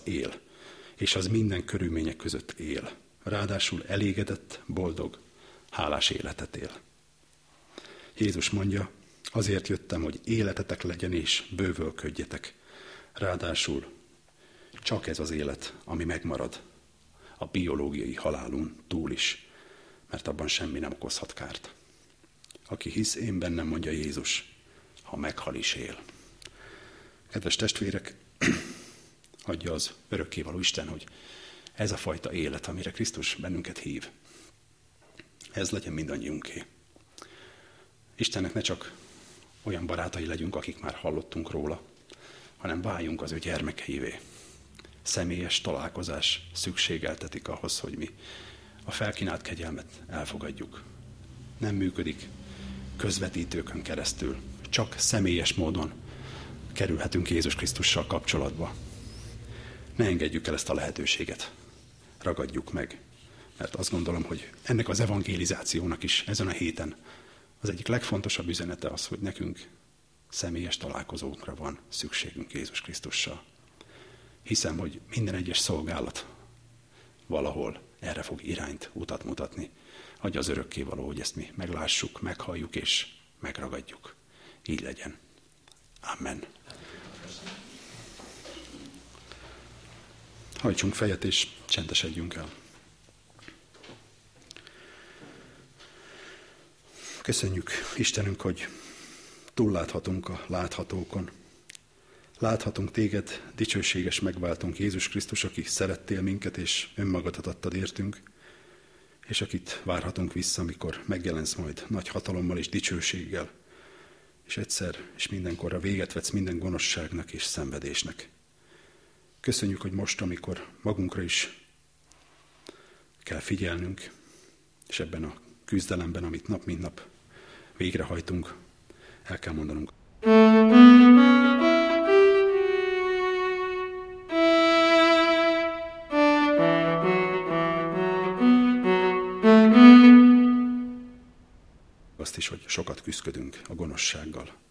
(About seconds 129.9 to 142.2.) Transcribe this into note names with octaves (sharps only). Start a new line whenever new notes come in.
A3
B3
C#4
E4
G4
F#4
E4
D4
E3
F#3
E3
F#3
B3
F#3
A3
B3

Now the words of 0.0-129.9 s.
él, és az minden körülmények között él. Ráadásul elégedett, boldog, hálás életet él. Jézus mondja, azért jöttem, hogy életetek legyen és bővölködjetek. Ráadásul csak ez az élet, ami megmarad a biológiai halálun túl is, mert abban semmi nem okozhat kárt. Aki hisz én bennem, mondja Jézus, ha meghal is él. Kedves testvérek, adja az örökkévaló Isten, hogy ez a fajta élet, amire Krisztus bennünket hív, ez legyen mindannyiunké. Istennek ne csak olyan barátai legyünk, akik már hallottunk róla, hanem váljunk az ő gyermekeivé. Személyes találkozás szükségeltetik ahhoz, hogy mi a felkínált kegyelmet elfogadjuk. Nem működik közvetítőkön keresztül. Csak személyes módon kerülhetünk Jézus Krisztussal kapcsolatba. Ne engedjük el ezt a lehetőséget. Ragadjuk meg. Mert azt gondolom, hogy ennek az evangelizációnak is ezen a héten az egyik legfontosabb üzenete az, hogy nekünk személyes találkozókra van szükségünk Jézus Krisztussal. Hiszem, hogy minden egyes szolgálat valahol erre fog irányt, utat mutatni. Adja az való, hogy ezt mi meglássuk, meghalljuk és megragadjuk. Így legyen. Amen. Hajtsunk fejet és csendesedjünk el. Köszönjük, Istenünk, hogy túlláthatunk a láthatókon. Láthatunk téged, dicsőséges megváltunk Jézus Krisztus, aki szerettél minket, és önmagadat adtad értünk, és akit várhatunk vissza, amikor megjelensz majd nagy hatalommal és dicsőséggel, és egyszer és mindenkorra véget vetsz minden gonoszságnak és szenvedésnek. Köszönjük, hogy most, amikor magunkra is kell figyelnünk, és ebben a küzdelemben, amit nap mint nap végrehajtunk, el kell mondanunk